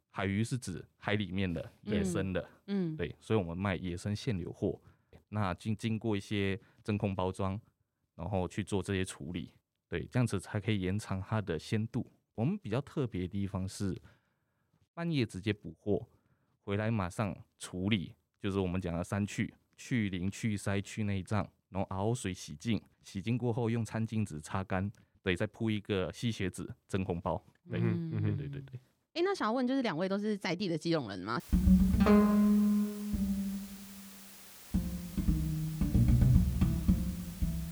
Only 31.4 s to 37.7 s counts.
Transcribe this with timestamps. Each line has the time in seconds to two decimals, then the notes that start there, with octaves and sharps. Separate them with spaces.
31.53 F3
31.66 F#3
31.80 G#3
31.93 A3
32.00 G3
32.06 G#3
33.13 G3
34.74 F3
35.17 E3
35.28 D#3
35.81 D3
35.94 A#2
36.08 A#2
36.21 C3
36.35 F3
36.61 E3
36.88 F3
37.42 E3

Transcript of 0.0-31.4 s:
海鱼是指海里面的野生的，嗯，对，所以我们卖野生现流货。那经经过一些真空包装，然后去做这些处理。对，这样子才可以延长它的鲜度。我们比较特别的地方是半夜直接捕获，回来马上处理，就是我们讲的三去：去鳞、去鳃、去内脏，然后熬水洗净，洗净过后用餐巾纸擦干，对，再铺一个吸血纸真空包。对，嗯、对对对对。哎，那想要问，就是两位都是在地的基隆人吗？